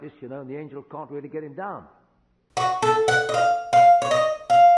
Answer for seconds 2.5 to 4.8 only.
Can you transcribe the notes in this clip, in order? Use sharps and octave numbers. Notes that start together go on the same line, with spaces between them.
F#4
A4
F#5
D#5
F5
F5
C#5
D#5
F5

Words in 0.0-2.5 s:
this, you know, and the angel can't really get him down.